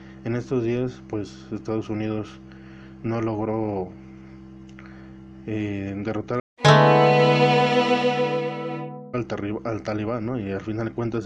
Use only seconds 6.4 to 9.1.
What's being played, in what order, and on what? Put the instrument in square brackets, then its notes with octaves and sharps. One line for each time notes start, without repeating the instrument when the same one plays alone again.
[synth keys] D3 E4 E6 [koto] G#3 A3 [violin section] B3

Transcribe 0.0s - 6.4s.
en estos días pues Estados Unidos no logró eh, derrotar